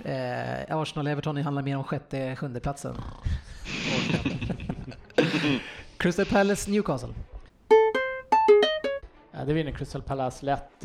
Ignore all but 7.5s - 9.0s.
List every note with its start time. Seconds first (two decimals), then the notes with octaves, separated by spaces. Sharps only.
7.71 A4
7.94 C5
8.32 A5
8.48 G#4
8.62 D#5
8.84 C#5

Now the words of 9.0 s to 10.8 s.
Ja, det vinner Crystal Palace lätt.